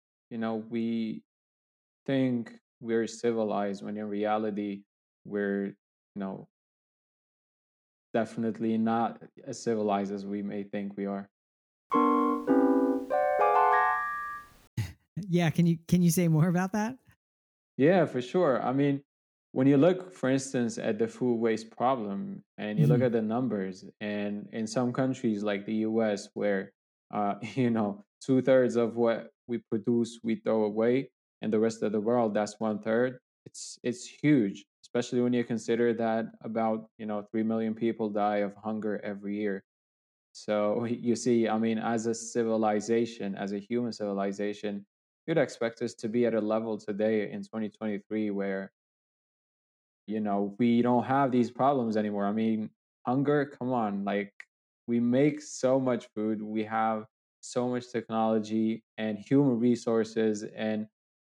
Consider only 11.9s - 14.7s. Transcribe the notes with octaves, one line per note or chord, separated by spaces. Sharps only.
B3 D4 A#4 C6 C#6
C4 C#4 E4 G4 B4
C5 D5 F#5
G#4 B4 F5 G#5 D6
F#5 G#5 A5 C6 F#6
D6 G#6 A#6